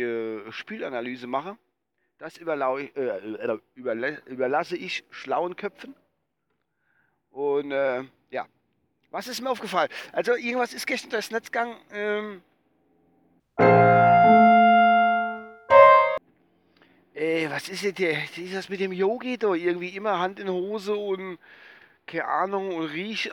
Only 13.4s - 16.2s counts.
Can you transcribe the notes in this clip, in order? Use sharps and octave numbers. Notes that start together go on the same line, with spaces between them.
A#1 C5 F5 C7
A3
C5 C#5 D#5 A#5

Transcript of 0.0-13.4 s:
äh, Spielanalyse mache. Das überlau äh, äh, überlasse ich schlauen Köpfen. Und äh, ja, was ist mir aufgefallen? Also irgendwas ist gestern durchs Netz gegangen. Ähm,